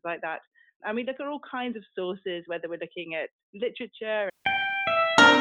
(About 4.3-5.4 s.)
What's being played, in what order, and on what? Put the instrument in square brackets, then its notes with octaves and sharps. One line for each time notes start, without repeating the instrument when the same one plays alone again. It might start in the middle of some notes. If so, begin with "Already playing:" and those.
[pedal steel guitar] G5
E5
[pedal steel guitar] C4 D4 [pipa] A#4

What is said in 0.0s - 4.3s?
like that. And we look at all kinds of sources, whether we're looking at literature